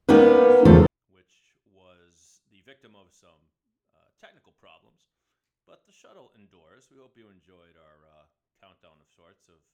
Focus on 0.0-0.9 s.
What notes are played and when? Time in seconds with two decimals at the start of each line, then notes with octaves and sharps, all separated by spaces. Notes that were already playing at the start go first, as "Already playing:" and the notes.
0.09 A#3 B3 C#4 D#4 B4
0.65 E2 C#3 F3 A3 A4